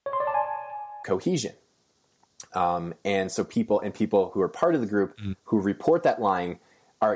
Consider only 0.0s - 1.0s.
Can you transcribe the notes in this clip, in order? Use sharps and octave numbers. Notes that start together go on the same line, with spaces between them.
C#5
C6
D5
A5
G#5